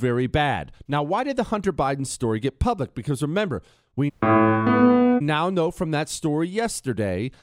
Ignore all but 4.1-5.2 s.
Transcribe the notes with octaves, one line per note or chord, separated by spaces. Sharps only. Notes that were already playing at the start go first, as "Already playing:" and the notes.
A2
B3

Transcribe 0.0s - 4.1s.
very bad. Now, why did the Hunter Biden story get public? Because remember, we